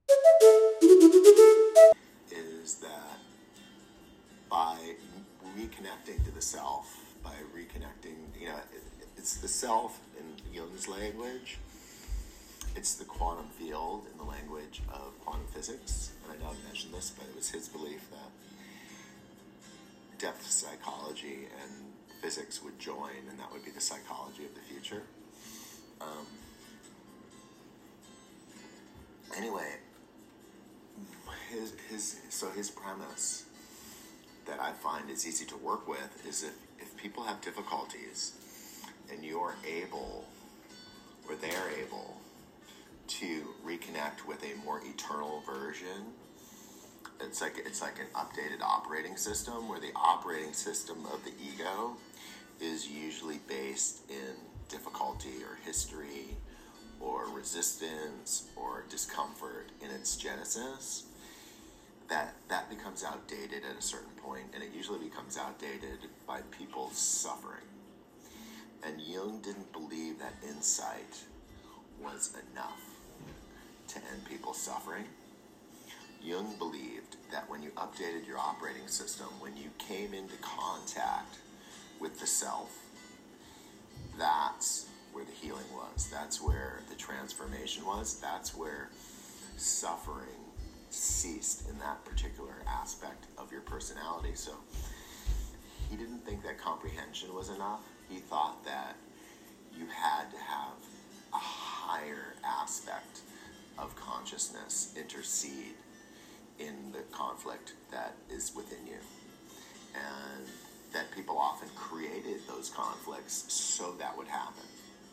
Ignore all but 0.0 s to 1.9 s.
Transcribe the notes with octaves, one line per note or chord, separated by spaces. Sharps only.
C#5
E5
A4
E4
F#4
E4
F#4
G#4
A4
E5